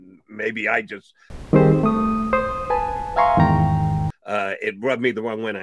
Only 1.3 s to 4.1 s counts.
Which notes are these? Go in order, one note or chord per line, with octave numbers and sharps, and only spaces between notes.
D#3 G3 C4 G4 G#4 C5
A3 D#6
C5 D#6
B4 G#5 A5
E5 F5 G#5 A#5 C6 C#6
E2 G#2 D#3 G5 A#5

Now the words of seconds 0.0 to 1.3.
maybe i just